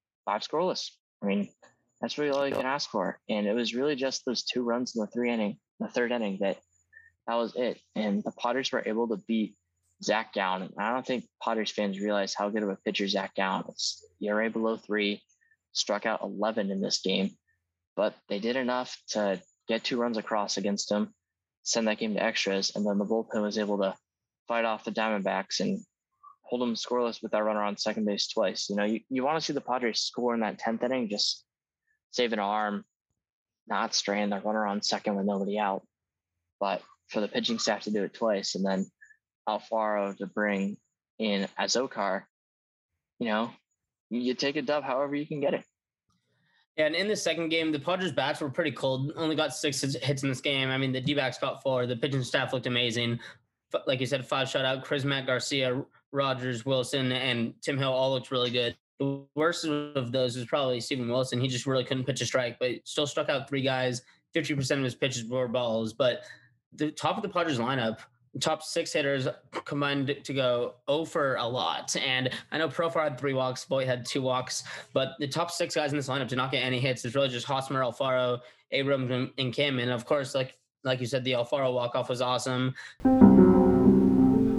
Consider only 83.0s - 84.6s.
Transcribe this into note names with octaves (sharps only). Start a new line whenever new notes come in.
C4
C2
F#3
C4
C3
C2
C3
C3
A3